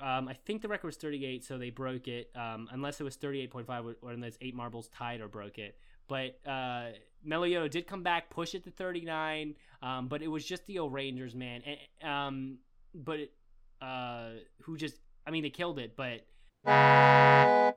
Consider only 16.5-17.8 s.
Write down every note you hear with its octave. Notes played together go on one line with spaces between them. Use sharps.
C#3 G#3 B3 B4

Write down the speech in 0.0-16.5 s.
Um, I think the record was 38, so they broke it. Um, unless it was 38.5, or- or unless eight marbles tied or broke it. But uh, Mellow Yellow did come back, push it to 39. Um, but it was just the old Rangers, man. And, um, but uh, who just, I mean, they killed it, but.